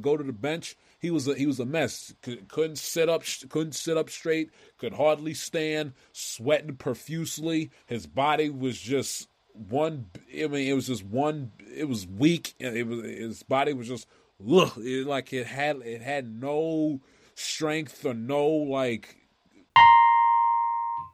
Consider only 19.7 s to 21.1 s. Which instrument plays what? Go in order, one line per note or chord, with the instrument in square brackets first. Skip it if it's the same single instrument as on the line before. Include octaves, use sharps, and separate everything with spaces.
[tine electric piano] A#5 C6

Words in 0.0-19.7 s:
go to the bench he was a, he was a mess. Couldn't sit up couldn't sit up straight could hardly stand sweating profusely. His body was just one i mean it was just one it was weak it was his body was just it, like it had it had no strength or no like